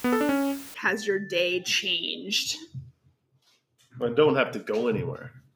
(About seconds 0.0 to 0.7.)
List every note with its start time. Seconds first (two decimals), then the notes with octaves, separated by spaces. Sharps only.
0.04 B3
0.12 A4
0.21 D4
0.29 C#4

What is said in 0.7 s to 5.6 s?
has your day changed I don't have to go anywhere.